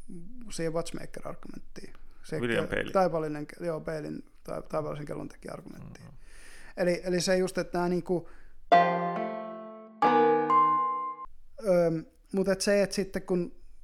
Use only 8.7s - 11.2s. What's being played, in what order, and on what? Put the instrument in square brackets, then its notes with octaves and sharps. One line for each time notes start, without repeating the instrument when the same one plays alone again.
[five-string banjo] F3 G4 F5
A3
[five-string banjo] D#3 B3 A#4 [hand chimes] G#5 D6
[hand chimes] C6